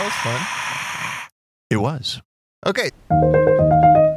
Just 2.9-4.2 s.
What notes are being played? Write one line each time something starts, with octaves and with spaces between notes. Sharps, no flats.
D#2 F5
C5
D#3 C5
C5
D#2 D#5
F5
D#3 F5
D#5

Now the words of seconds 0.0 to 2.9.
was fun. it was. Okay,